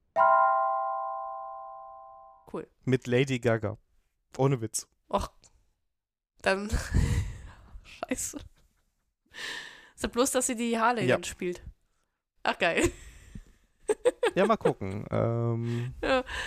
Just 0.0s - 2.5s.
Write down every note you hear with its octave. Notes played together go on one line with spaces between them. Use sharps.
E5 G5 B5 C6 F6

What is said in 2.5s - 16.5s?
cool. Mit Lady Gaga. Ohne Witz. Och. Dann. Scheiße. Ist ja bloß, dass sie die Harley Ja. spielt. Ach, geil. Ja, mal gucken. ähm, Ja,